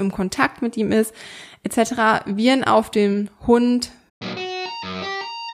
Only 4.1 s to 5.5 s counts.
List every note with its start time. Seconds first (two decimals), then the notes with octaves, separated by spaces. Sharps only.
4.22 A#2 F#3
4.37 F#4
4.66 A#5
4.83 F#2
5.02 G4
5.21 A#5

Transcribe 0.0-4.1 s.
im Kontakt mit ihm ist, etc., Viren auf dem Hund